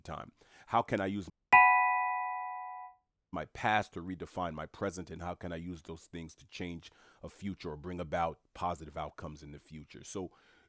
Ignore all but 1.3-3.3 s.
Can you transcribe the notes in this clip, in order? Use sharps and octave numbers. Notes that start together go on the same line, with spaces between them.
F#5 G#5 B5 B6 D#7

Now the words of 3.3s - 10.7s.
my past to redefine my present and how can I use those things to change a future or bring about positive outcomes in the future? So